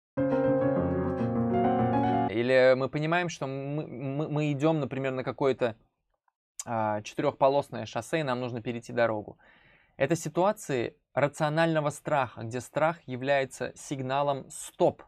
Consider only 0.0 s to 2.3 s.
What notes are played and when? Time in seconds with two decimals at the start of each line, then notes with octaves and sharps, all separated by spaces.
0.17 C#3 C5
0.31 C4 A#4
0.44 C#3 C5
0.61 C#3 C#5
0.76 F2
0.90 F#3
1.05 C4
1.19 A#2
1.35 A#2
1.50 F#3 F5
1.64 C4 F#5
1.79 A#2 F#5
1.93 C#4 G#5
2.03 F#5
2.08 F#3 F5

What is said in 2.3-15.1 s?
Или мы понимаем, что мы, мы, мы идем, например, на какое-то а, четырехполосное шоссе, и нам нужно перейти дорогу. Это ситуации рационального страха, где страх является сигналом «стоп»,